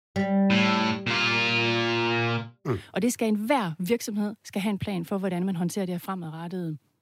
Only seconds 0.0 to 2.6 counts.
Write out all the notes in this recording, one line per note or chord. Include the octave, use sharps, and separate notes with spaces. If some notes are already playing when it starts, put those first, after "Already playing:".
G3
A2
A#2 F4